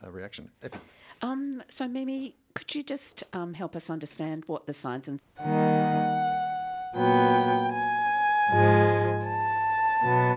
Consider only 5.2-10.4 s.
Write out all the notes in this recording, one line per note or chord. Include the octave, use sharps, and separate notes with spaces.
D#3 G3 A#3 D#4 F#5
A#2 F#3 B3 G5
G#5
G#2 F3 G#3
A5
B2 F#3 B3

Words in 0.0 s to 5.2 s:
a, reaction. Epi. Um, so, Mimi, could you just um, help us understand what the signs and